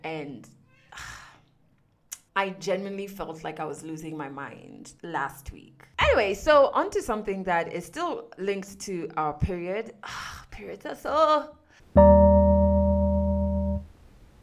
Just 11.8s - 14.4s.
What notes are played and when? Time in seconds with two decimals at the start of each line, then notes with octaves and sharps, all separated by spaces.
11.96 D#2 G3 D5 A#5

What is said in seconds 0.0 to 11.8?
and I genuinely felt like I was losing my mind last week. Anyway, so on to something that is still linked to our period. periods are so